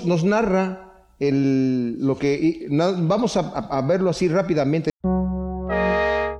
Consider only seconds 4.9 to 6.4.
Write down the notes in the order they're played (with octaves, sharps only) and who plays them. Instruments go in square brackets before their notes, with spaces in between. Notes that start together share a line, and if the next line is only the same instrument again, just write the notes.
[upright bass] C#2 [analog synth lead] F#3
[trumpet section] A#3 G#4 D#5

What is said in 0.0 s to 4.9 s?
nos narra el, lo que, vamos a, verlo así rápidamente.